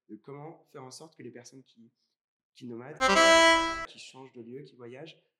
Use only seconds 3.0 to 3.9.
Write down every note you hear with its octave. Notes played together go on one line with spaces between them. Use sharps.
C4
G3
E4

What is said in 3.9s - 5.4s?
qui changent de lieu, qui voyagent,